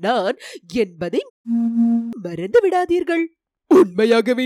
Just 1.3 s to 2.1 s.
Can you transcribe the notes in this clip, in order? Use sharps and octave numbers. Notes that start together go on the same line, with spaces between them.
A#3
A#3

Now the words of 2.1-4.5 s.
மறந்து விடாதீர்கள். உண்மையாகவே